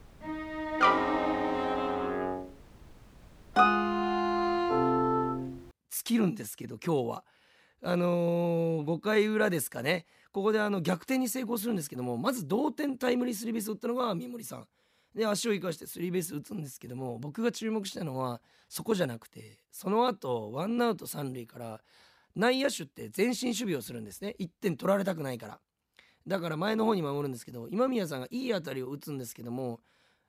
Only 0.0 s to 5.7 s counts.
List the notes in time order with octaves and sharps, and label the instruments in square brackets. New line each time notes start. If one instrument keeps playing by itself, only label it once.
[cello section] D#4
[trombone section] F#2 G#4 [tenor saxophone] C4 [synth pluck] B5 D6 F6
[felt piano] G#3 [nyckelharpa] F4 [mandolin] F#5 D#6
[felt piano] C3 [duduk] A4